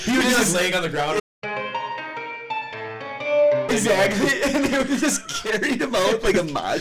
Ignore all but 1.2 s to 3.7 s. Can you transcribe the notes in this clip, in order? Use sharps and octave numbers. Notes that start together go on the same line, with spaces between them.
G#3
C5
A#5
D#4
A#4
A5
A2
C#4
D4
C3